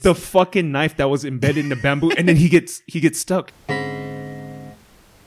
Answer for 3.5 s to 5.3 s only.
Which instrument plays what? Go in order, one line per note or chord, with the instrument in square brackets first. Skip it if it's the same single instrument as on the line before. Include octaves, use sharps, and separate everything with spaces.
[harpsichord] G#2 B5 [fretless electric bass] D3 C4 C#4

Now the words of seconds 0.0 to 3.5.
the fucking knife that was embedded in the bamboo and then he gets he gets stuck